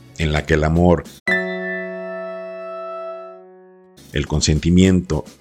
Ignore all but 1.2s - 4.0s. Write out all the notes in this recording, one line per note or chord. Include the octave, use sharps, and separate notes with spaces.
F#3 E5 A6 B6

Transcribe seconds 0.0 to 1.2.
en la que el amor,